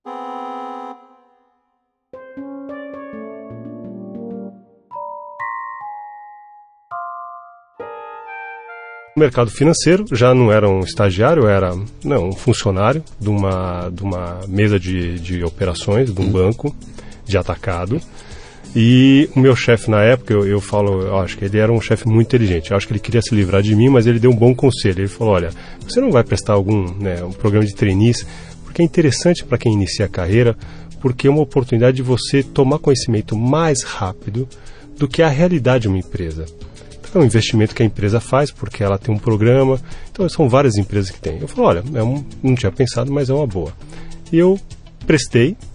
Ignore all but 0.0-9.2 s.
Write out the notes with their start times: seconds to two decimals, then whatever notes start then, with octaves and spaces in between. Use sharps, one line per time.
0.06 B3 C4 G#4
2.13 C5
2.37 C#4
2.69 D5
2.94 C#5
3.13 A3
3.50 A#2
3.65 D4
3.84 G3
4.15 A#3
4.31 G3
4.91 D5 A#5 B5
5.39 A#5 C6 C#6 A#6 B6
5.81 G#5
6.91 F5 C6 D6 D#6 F6
7.80 G#4 A#4 D5 A5
8.27 G5
8.68 F5